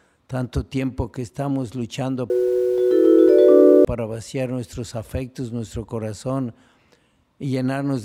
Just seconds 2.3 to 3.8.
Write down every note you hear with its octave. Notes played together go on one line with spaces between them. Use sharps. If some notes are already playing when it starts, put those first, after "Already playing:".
Already playing: F#4 B4
F#4 B4
E4 A4
E4 A4
F#4 B4
A4 D5
F#4 B4
D4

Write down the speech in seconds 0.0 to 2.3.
Tanto tiempo que estamos luchando